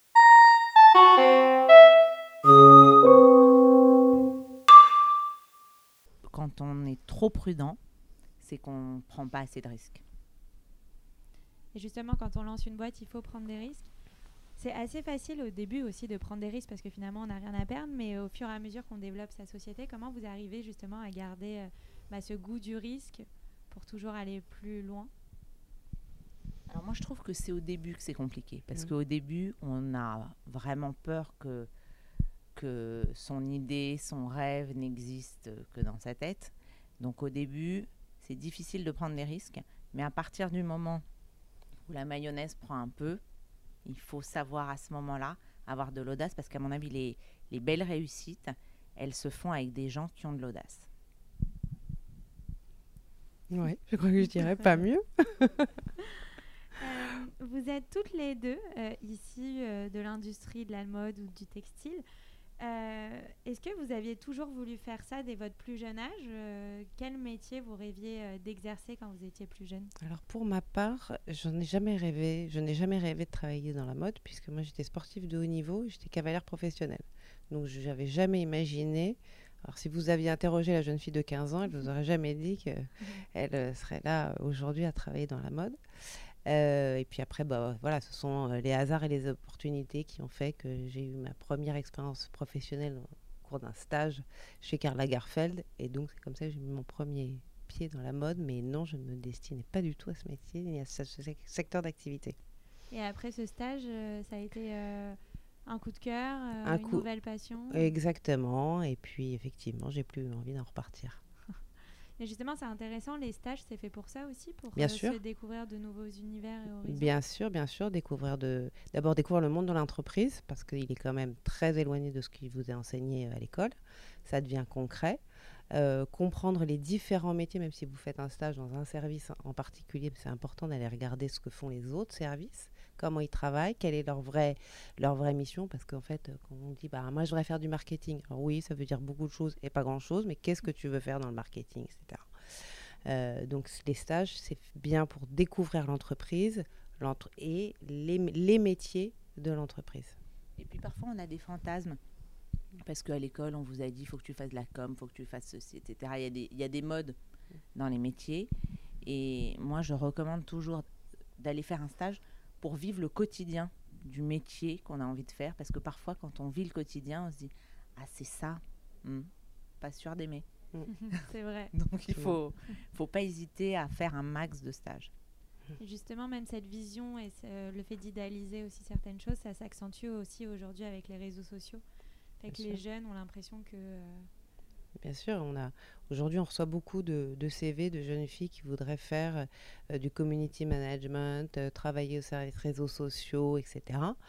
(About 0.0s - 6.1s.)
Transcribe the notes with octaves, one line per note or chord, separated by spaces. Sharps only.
A#5
A5
F#4
C4
E5
C#3 D#6
C4 B4 C5 C#6
D6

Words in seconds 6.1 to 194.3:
quand on est trop prudent, c'est qu'on ne prend pas assez de risques. Et justement, quand on lance une boîte, il faut prendre des risques. C'est assez facile au début aussi de prendre des risques parce que finalement, on n'a rien à perdre. Mais au fur et à mesure qu'on développe sa société, comment vous arrivez justement à garder euh, bah, ce goût du risque pour toujours aller plus loin Alors moi je trouve que c'est au début que c'est compliqué parce qu'au début on a vraiment peur que que son idée, son rêve n'existe que dans sa tête. Donc au début c'est difficile de prendre des risques, mais à partir du moment où la mayonnaise prend un peu, il faut savoir à ce moment-là avoir de l'audace parce qu'à mon avis les, les belles réussites, elles se font avec des gens qui ont de l'audace. Oui, je crois que je dirais pas mieux. Euh, vous êtes toutes les deux euh, ici euh, de l'industrie de la mode ou du textile. Est-ce que vous aviez toujours voulu faire ça dès votre plus jeune âge? Quel métier vous rêviez d'exercer quand vous étiez plus jeune? Alors pour ma part, je n'ai jamais rêvé. Je n'ai jamais rêvé de travailler dans la mode puisque moi j'étais sportive de haut niveau, j'étais cavalière professionnelle. Donc je n'avais jamais imaginé alors, si vous aviez interrogé la jeune fille de 15 ans, elle ne vous aurait jamais dit qu'elle euh, serait là aujourd'hui à travailler dans la mode. Euh, et puis après, bah, voilà, ce sont euh, les hasards et les opportunités qui ont fait que j'ai eu ma première expérience professionnelle au cours d'un stage chez Karl Lagerfeld. Et donc, c'est comme ça que j'ai mis mon premier pied dans la mode. Mais non, je ne me destinais pas du tout à ce métier ni à ce secteur d'activité. Et après ce stage, ça a été un coup de cœur, euh, une nouvelle passion. Exactement. Et puis effectivement, j'ai plus envie d'en repartir. Et justement, c'est intéressant, les stages, c'est fait pour ça aussi, pour Bien euh, sûr. se découvrir de nouveaux univers et horizons. Bien sûr, bien sûr, découvrir de d'abord découvrir le monde de l'entreprise parce qu'il est quand même très éloigné de ce qui vous est enseigné euh, à l'école. Ça devient concret. Euh, comprendre les différents métiers, même si vous faites un stage dans un service en particulier, c'est important d'aller regarder ce que font les autres services, comment ils travaillent, quelle est leur vraie, leur vraie mission, parce qu'en fait, euh, quand on dit, bah, moi je voudrais faire du marketing, Alors oui, ça veut dire beaucoup de choses et pas grand-chose, mais qu'est-ce que tu veux faire dans le marketing, etc. Euh, donc les stages, c'est bien pour découvrir l'entreprise l'entre- et les, les métiers de l'entreprise. Et puis parfois, on a des fantasmes. Parce qu'à l'école, on vous a dit, il faut que tu fasses de la com, il faut que tu fasses ceci, etc. Il y, a des, il y a des modes dans les métiers. Et moi, je recommande toujours d'aller faire un stage pour vivre le quotidien du métier qu'on a envie de faire. Parce que parfois, quand on vit le quotidien, on se dit, ah, c'est ça. Hmm, pas sûr d'aimer. c'est vrai. Donc, il faut, faut pas hésiter à faire un max de stages. Et justement, même cette vision et ce- le fait d'idéaliser aussi certaines choses, ça s'accentue aussi aujourd'hui avec les réseaux sociaux. Fait que les jeunes ont l'impression que. euh, Bien sûr, on a aujourd'hui on reçoit beaucoup de, CV de jeunes filles qui voudraient faire euh, du community management, euh, travailler au service réseaux sociaux, etc.